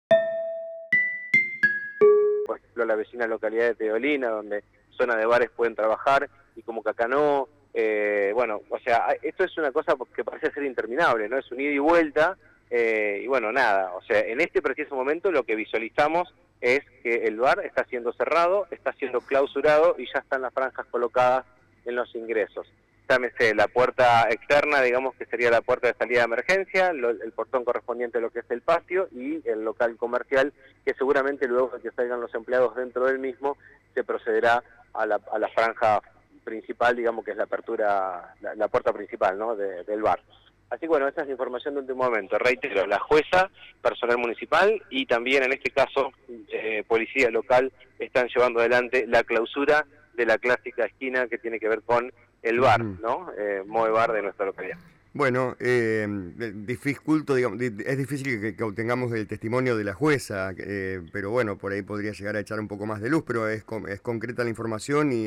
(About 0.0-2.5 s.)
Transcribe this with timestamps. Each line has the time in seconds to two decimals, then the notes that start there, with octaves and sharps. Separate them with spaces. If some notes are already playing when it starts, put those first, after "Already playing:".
0.11 E5
0.92 B6
1.34 C7
1.63 G#6
2.01 G#4